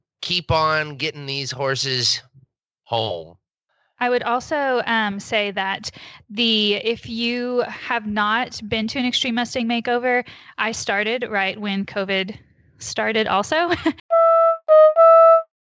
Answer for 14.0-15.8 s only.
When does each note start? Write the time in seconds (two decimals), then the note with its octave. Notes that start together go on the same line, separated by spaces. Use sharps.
14.12 E5
14.69 D#5
14.98 E5